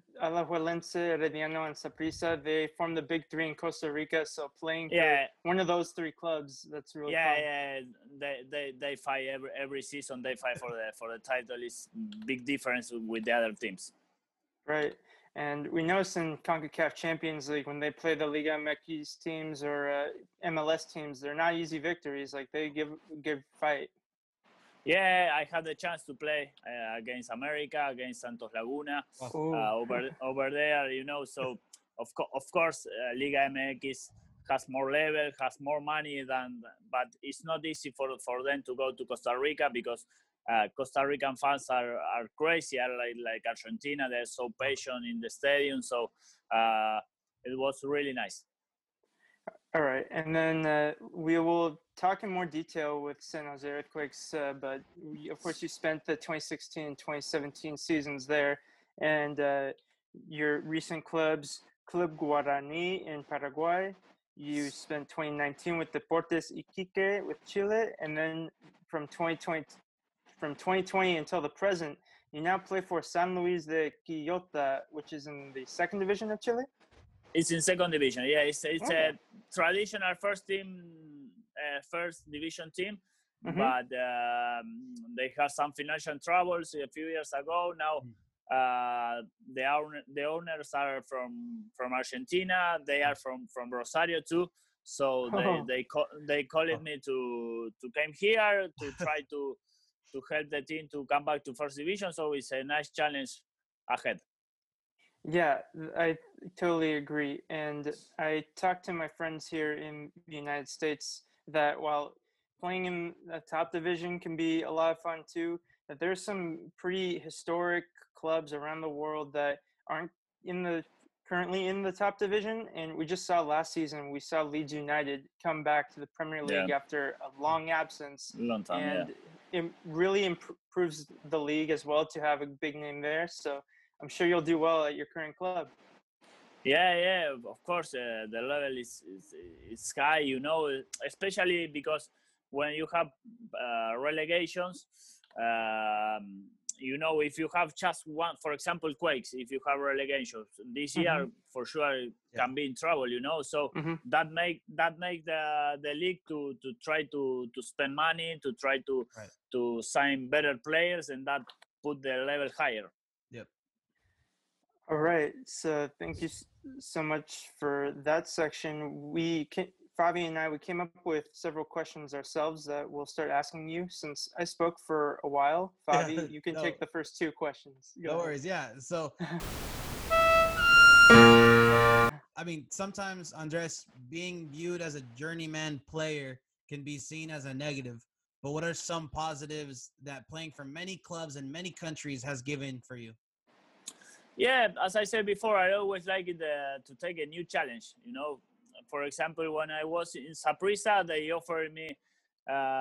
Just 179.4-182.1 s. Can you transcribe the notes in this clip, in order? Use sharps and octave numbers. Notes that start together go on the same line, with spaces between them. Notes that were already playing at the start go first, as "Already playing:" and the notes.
E5
F6
A#2 A#3
D5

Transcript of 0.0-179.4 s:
Alajuelense, Herediano, and Saprissa, they form the big three in Costa Rica. So playing yeah. one of those three clubs, that's really yeah, fun. yeah. They, they they fight every every season. They fight for the for the title. It's big difference with the other teams. Right. And we notice in CONCACAF Champions League when they play the Liga MX teams or uh, MLS teams, they're not easy victories. Like they give give fight. Yeah, I had the chance to play uh, against America, against Santos Laguna, uh, over over there. You know, so of co- of course, uh, Liga MX has more level, has more money than, but it's not easy for for them to go to Costa Rica because uh, Costa Rican fans are, are crazy, are like like Argentina. They're so patient in the stadium, so uh, it was really nice. All right, and then uh, we will talk in more detail with San Jose Earthquakes, uh, but we, of course you spent the 2016 2017 seasons there, and uh, your recent clubs, Club Guarani in Paraguay. You spent 2019 with Deportes Iquique with Chile, and then from 2020 from 2020 until the present, you now play for San Luis de Quillota, which is in the second division of Chile. It's in second division. Yeah, it's it's okay. a traditional first team, uh, first division team, mm-hmm. but um, they had some financial troubles a few years ago. Now. Mm. Uh, the owner, the owners are from from Argentina. They are from from Rosario too. So they oh. they call, they called oh. me to to come here to try to to help the team to come back to first division. So it's a nice challenge ahead. Yeah, I totally agree. And I talked to my friends here in the United States that while playing in the top division can be a lot of fun too, that there's some pretty historic clubs around the world that aren't in the currently in the top division. And we just saw last season, we saw Leeds United come back to the Premier League yeah. after a long absence. Long time, and yeah. it really improves the league as well to have a big name there. So I'm sure you'll do well at your current club. Yeah, yeah, of course, uh, the level is, is, is high, you know, especially because when you have uh, relegations, um, you know, if you have just one, for example, Quakes, if you have relegations this year, Mhm. for sure Yeah. can be in trouble, you know. So Mhm. that make that make the the league to to try to to spend money, to try to Right. to sign better players, and that put the level higher. All right. So thank you so much for that section. We can, Fabi and I, we came up with several questions ourselves that we'll start asking you. Since I spoke for a while, Fabi, you can No. take the first two questions. Go No ahead. worries. Yeah. So,